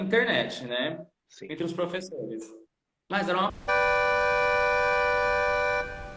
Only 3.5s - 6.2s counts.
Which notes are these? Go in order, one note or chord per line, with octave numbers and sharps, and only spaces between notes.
B4 D5 G5